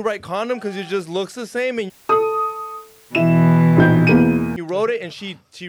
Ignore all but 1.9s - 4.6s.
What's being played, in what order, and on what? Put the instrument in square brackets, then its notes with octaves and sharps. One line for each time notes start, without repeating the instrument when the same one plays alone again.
[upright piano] A4 D#6
[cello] B2 E3 [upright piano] E4 E7
[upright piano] A#1 D#4 G6
E2 A#3 D#7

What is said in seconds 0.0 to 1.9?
write condom because it just looks the same and